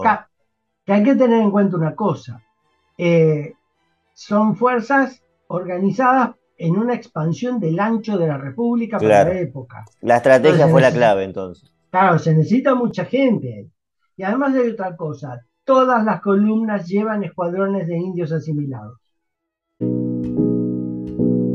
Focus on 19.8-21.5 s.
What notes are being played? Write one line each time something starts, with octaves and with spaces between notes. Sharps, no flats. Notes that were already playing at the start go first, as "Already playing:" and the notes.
Already playing: B2 F#3 B3 D#4 G#4
B2 F#3 B3 D#4 G#4
B2 F#3 B3 D#4 G#4